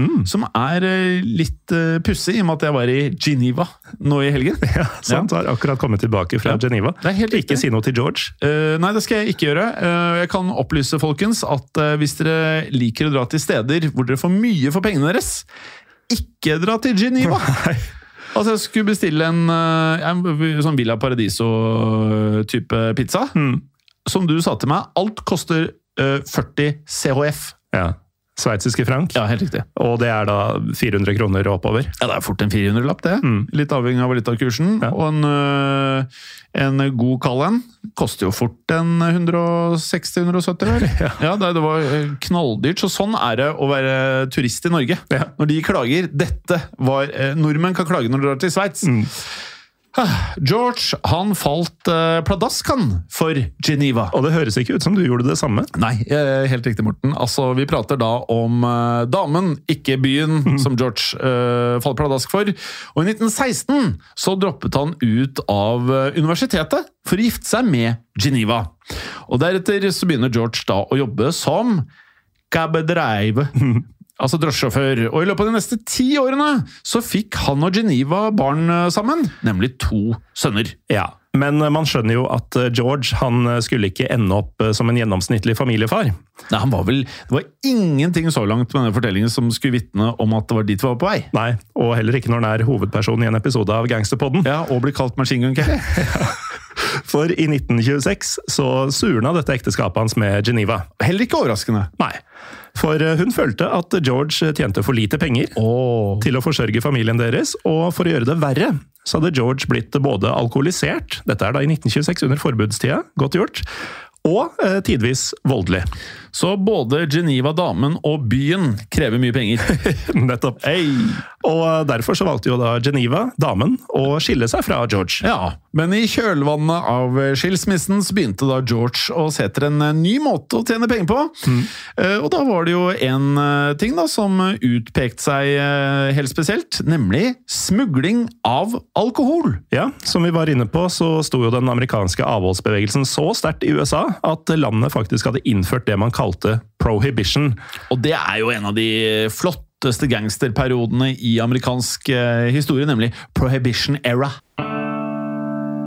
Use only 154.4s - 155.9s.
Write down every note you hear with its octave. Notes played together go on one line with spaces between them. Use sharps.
D3 A3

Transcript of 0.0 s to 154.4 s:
Som er eh, litt uh, pussig, i og med at jeg var i Geneva nå i helgen. Ja, sant, har akkurat kommet tilbake fra Ja, Geneva. det helt Ikke si noe til George. Uh, nei, det skal jeg ikke gjøre. Uh, jeg kan opplyse folkens at eh, hvis dere liker å dra til steder hvor dere får mye for pengene deres, ikke dra til Geneva! Nei. Altså, jeg skulle bestille en, eh, en sånn Villa Paradiso-type pizza. Som du sa til meg, alt koster eh, 40 CHF. Ja. Sveitsiske frank. Ja, helt riktig. Og det er da 400 kroner og oppover. Ja, Det er fort en 400-lapp, det. Litt avhengig av valutakursen. Ja. Og en, øh, en god kall en koster jo fort en 160-170, vel? ja, det, det var øh, knalldyrt. Så sånn er det å være turist i Norge. Ja. Når de klager Dette var eh, Nordmenn kan klage når de drar til Sveits. Ah, George han falt uh, pladask, han, for Geneva. Og det høres ikke ut som du gjorde det samme. Nei, eh, helt riktig, Morten. Altså, Vi prater da om uh, damen, ikke byen, som George uh, falt pladask for. Og i 1916 så droppet han ut av eh, universitetet for å gifte seg med Geneva. Og deretter så begynner George da å jobbe som cabedreive. Altså drosjesjåfør. Og i løpet av de neste ti årene så fikk han og Geneva barn eh, sammen, nemlig to sønner. Ja, Men eh, man skjønner jo at eh, George han skulle ikke ende opp som en gjennomsnittlig familiefar. Nei, han var vel, Det var ingenting så langt med denne fortellingen som skulle vitne om at det var dit vi var på vei. Nei, Og heller ikke når han er hovedperson i en episode av Gangsterpodden. Ja, Og blir kalt Machine Gun Kelly. For i 1926 så surna dette ekteskapet hans med Geneva. Heller ikke overraskende. Nei. For eh, hun følte at George tjente for lite penger til å forsørge familien deres, og for å gjøre det verre, så hadde George blitt både alkoholisert, dette er da i 1926 under forbudstida, godt gjort, og eh, tidvis voldelig. Så både Geneva damen og byen krever mye penger. Nettopp. Og eh, derfor så valgte jo da Geneva, damen, å skille seg fra George. Ja, men i kjølvannet av skilsmissen så begynte da George å se etter en ny måte å tjene penger på. Mm. Og da var det jo en eh, ting da som utpekte seg eh, helt spesielt, nemlig smugling av alkohol. Ja, Som vi var inne på, så sto jo den amerikanske avholdsbevegelsen så sterkt i USA at landet faktisk hadde innført det man kalte prohibition. Og det er jo en av de flotteste gangsterperiodene i amerikansk eh, historie, nemlig Prohibition Era.